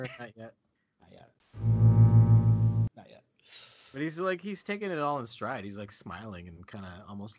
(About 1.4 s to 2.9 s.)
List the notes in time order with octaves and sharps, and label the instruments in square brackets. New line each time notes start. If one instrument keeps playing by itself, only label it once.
[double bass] A1 A#2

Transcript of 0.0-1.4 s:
earn that yet. not yet.